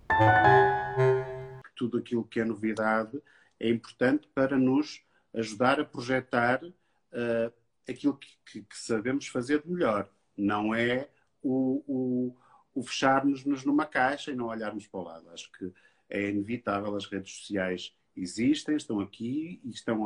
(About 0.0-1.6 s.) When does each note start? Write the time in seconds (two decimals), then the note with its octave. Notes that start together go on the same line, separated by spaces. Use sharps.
0.10 A5 A6
0.19 A2
0.27 F#5 F#6
0.36 A6
0.44 C3 G#5 G#6
0.96 C3